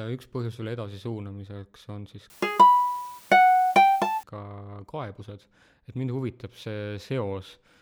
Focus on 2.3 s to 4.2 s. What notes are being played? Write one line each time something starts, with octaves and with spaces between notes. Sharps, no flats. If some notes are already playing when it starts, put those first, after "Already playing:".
G#4
B5
F#5
G5
A5